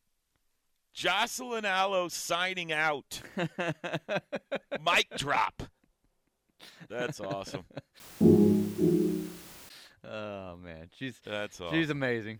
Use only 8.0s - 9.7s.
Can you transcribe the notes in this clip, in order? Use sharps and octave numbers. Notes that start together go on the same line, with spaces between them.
G#2 F3 G#3 D#4 F#4
F3 G#3 D#4 F#4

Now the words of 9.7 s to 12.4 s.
Oh man, she's That's awesome. she's amazing.